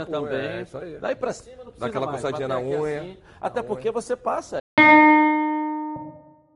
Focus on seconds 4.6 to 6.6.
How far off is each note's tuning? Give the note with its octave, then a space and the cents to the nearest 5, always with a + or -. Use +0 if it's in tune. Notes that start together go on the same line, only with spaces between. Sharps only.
D#4 -35